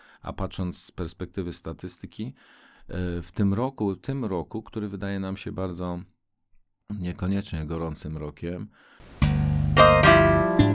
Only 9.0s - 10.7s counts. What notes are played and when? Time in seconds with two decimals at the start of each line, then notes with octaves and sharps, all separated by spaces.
9.22 G1 D2
9.77 A#3 C5 D#5
10.03 F3 G3 E4
10.59 G#2 D4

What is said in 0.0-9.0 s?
a patrząc z perspektywy statystyki, e, w tym roku, tym roku, który wydaje nam się bardzo niekoniecznie gorącym rokiem,